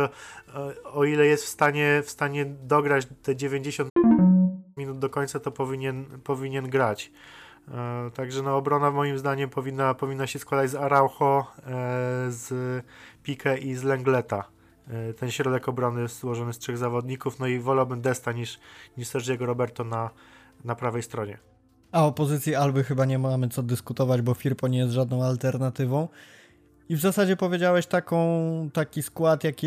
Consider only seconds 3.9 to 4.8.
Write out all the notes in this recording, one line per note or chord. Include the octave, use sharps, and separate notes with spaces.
F4
A#3
D#4
F#3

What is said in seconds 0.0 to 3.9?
e, o ile jest w stanie, w stanie dograć te 90